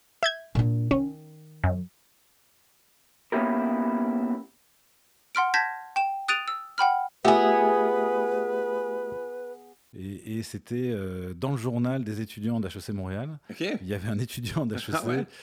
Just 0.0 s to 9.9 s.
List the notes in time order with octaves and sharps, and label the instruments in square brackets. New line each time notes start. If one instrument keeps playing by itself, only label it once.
[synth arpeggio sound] E5 G6 G#6
[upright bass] A#2 D4
[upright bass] D#3 [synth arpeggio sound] C#4
[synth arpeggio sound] F#2
[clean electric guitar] A#3 B3 C#4 E4 G4 A#4
[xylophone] F#5 C6 F6 D7
A5 G6 G#6 A#6 B6
G5 E7
D#6 F#6 A6 D7 D#7 F7
E6
F#5 G5 B5 F6
[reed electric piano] A3 G4 E5 [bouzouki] B3 G#4 [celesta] F4 G#5 [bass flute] B4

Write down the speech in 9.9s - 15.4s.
Et, c'était dans le journal des étudiants d'HEC Montréal. Il y avait un étudiant d'HEC ah